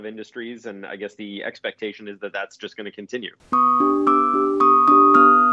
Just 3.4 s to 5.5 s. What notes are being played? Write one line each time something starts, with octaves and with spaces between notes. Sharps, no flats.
B3 C#6 D#6
D4 G4
B3 D6 E6
D4 G4
B3 C#6 D#6
D4 G4 C#6 D#6
B3 D#6 F6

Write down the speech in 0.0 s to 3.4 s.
of industries and i guess the expectation is that that's just going to continue